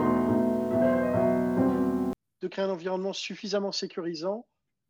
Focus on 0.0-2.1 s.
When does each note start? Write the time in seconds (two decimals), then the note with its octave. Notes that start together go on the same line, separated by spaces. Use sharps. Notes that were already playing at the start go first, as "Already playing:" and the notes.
Already playing: E2 B2 A3 D#4 C6
0.27 E2 B2 A3 D#4
0.70 E2 B2 F#3 E5
0.81 C5
0.92 C5
1.03 D#5
1.13 E2 B2 F#3 E5
1.56 E2 B2 G3 C4